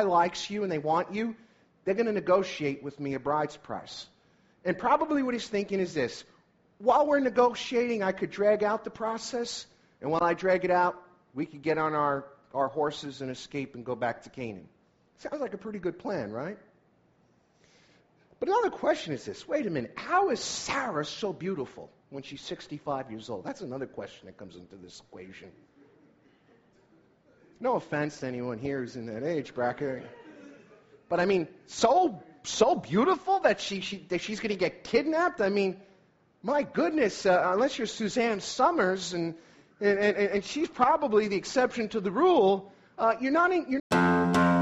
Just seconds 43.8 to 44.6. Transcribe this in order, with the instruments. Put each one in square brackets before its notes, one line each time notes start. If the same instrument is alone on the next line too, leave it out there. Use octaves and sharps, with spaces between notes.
[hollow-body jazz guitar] F2 [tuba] F3
[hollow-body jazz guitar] F2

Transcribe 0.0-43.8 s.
likes you and they want you, they're going to negotiate with me a bride's price. And probably what he's thinking is this while we're negotiating, I could drag out the process, and while I drag it out, we could get on our, our horses and escape and go back to Canaan. Sounds like a pretty good plan, right? But another question is this wait a minute, how is Sarah so beautiful when she's 65 years old? That's another question that comes into this equation. No offense to anyone here who's in that age bracket. But I mean, so so beautiful that she, she that she's going to get kidnapped? I mean, my goodness, uh, unless you're Suzanne Somers and, and, and, and, she's probably the exception to the rule, uh, you're, not in, you're